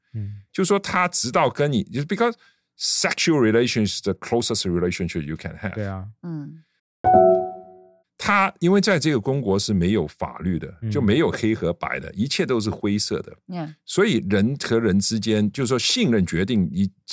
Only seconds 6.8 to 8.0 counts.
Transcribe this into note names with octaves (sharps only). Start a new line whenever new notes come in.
F#5
F#3 E5